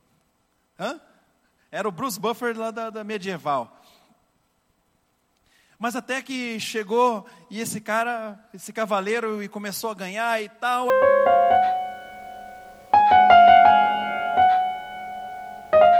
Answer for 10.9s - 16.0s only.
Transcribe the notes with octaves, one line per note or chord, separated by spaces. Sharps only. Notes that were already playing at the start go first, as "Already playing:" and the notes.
Already playing: C5
C#5
F5
F#5
G#5
F#5
F5
F#5
G#5
F#5
D#5
F5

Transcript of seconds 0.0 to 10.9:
Hã? Era o Bruce Buffer lá da, da medieval. Mas até que chegou e esse cara, esse cavaleiro, e começou a ganhar e tal,